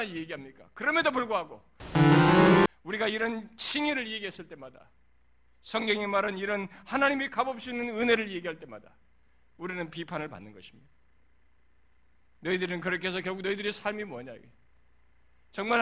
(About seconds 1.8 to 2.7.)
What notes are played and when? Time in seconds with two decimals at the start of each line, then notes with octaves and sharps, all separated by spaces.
1.95 D3 E3
2.12 D#3 F3
2.29 E3 F#3
2.38 G#3
2.45 F3 G3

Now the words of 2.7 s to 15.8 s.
우리가 이런 칭의를 얘기했을 때마다 성경이 말한 이런 하나님이 값없이 있는 은혜를 얘기할 때마다 우리는 비판을 받는 것입니다. 너희들은 그렇게 해서 결국 너희들의 삶이 뭐냐. 정말